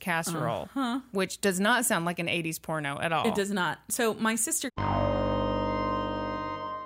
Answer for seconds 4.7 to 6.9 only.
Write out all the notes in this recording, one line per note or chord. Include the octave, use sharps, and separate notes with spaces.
G1 D#4 C6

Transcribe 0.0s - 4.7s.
casserole, which does not sound like an '80s porno at all. It does not. So my sister